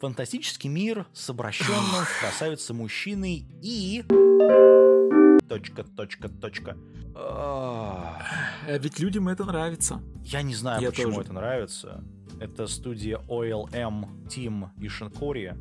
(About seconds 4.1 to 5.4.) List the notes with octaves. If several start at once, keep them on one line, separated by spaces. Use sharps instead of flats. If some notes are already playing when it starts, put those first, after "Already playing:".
Already playing: A#3 G4
D#5
A#3 G4 C5
C4 D#4 G4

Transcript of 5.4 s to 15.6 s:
Точка, точка, точка. А ведь людям это нравится. Я не знаю, Я почему тоже. это нравится. Это студия OLM, Team и Шинкори.